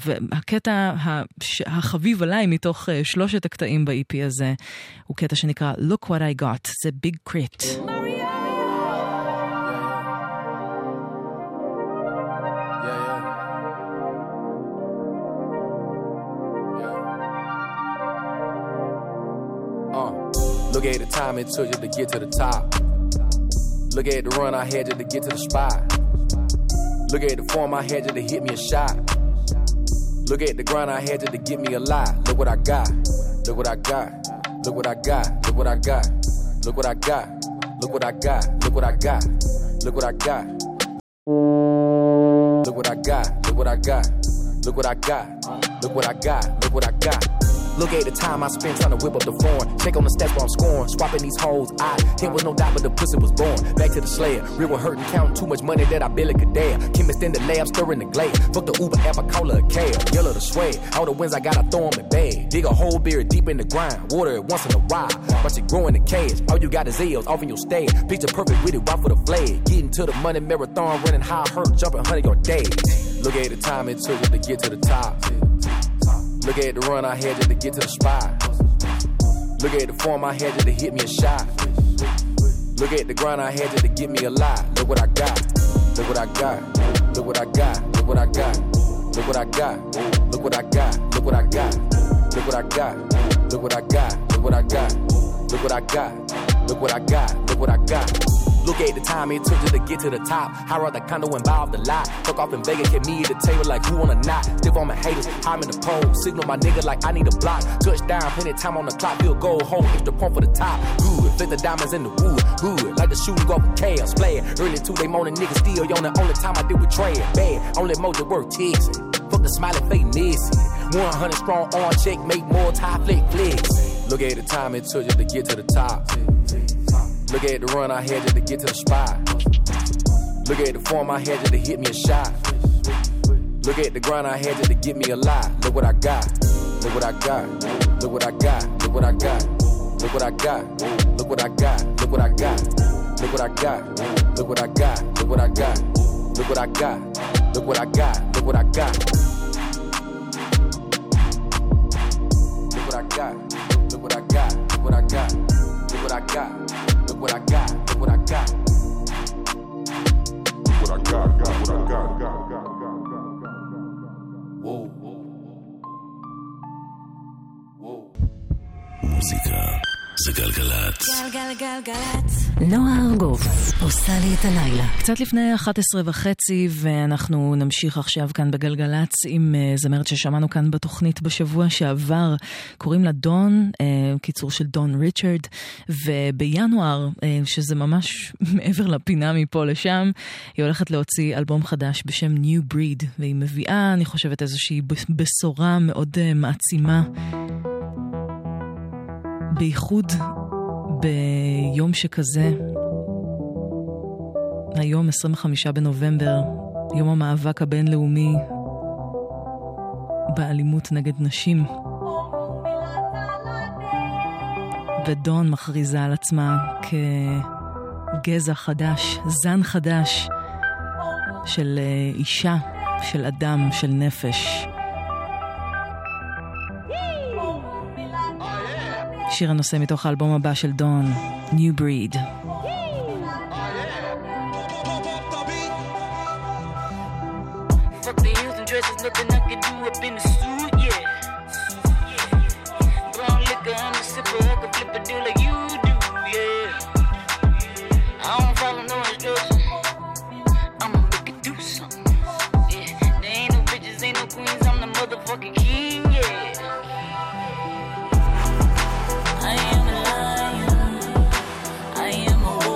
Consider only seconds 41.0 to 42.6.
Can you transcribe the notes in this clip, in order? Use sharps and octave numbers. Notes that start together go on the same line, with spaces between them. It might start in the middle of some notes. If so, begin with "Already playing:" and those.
D3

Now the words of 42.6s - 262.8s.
Look what I got. Look what I got. Look what I got. Look what I got. Look what I got. Look at the time I spent trying to whip up the foreign. Check on the steps while I'm scoring. Swapping these hoes. I hit with no doubt, but the pussy was born. Back to the slayer. Real with hurting, counting too much money that I barely could dare. Chemist in the lab, stirring the glade. Fuck the Uber app, I call her a cab. Yellow the sway. All the wins I got, I throw them in bag. Dig a whole beer deep in the ground. Water it once in a while. Watch it grow in the cage. All you got is L's off in your stage. Picture perfect with it, right for the flag. Getting to the money marathon, running high hurt, jumping 100 your days. Look at the time it took to get to the top. Look at the run I had just to get to the spot. Look at the form I had just to hit me a shot. Look at the grind I had just to get me a lot. Look what I got. Look what I got. Look what I got. Look what I got. Look what I got. Look what I got. Look what I got. Look what I got. Look what I got. Look what I got. Look what I got. Look what I got. Look what I got. Look at the time it took you to get to the top. I rather condo involved a lot. Fuck off in Vegas, kept me at the table like who wanna not. Stiff on my haters, I'm in the pole. Signal my nigga like I need a block. Touchdown, plenty time on the clock. Field goal, home, extra point for the top. Good, fit the diamonds in the wood. Good, like the shooting go for chaos. It. Early two, they moaning niggas still on the only time I did with Trey. Bad, only mojo work texting. Fuck the smiley face missing. 100 strong on check, make more tie flick flicks. Look at the time it took you to get to the top. Look at the run I had just to get to the spot. Look at the form I had just to hit me a shot. Look at the grind I had just to get me a lot. Look what I got. Look what I got. Look what I got. Look what I got. Look what I got. Look what I got. Look what I got. Look what I got. Look what I got. Look what I got. Look what I got. Look what I got. Look what I got. Look what I got. Look what I got. Look what I got. Look what I got. Look what I got, look what I got. Look what I got, got what I got, got, got, got, got, got. Whoa. Whoa. Música. זה גלגלצ. גלגלגלגלצ. נועה ארגוב עושה לי את הלילה. קצת לפני 11 וחצי, ואנחנו נמשיך עכשיו כאן בגלגלצ עם uh, זמרת ששמענו כאן בתוכנית בשבוע שעבר. קוראים לה דון, uh, קיצור של דון ריצ'רד, ובינואר, uh, שזה ממש מעבר לפינה מפה לשם, היא הולכת להוציא אלבום חדש בשם New Breed, והיא מביאה, אני חושבת, איזושהי בשורה מאוד uh, מעצימה. בייחוד ביום שכזה, היום 25 בנובמבר, יום המאבק הבינלאומי באלימות נגד נשים. ודון מכריזה על עצמה כגזע חדש, זן חדש של אה, אישה, של אדם, של נפש. שיר הנושא מתוך האלבום הבא של דון, New Breed.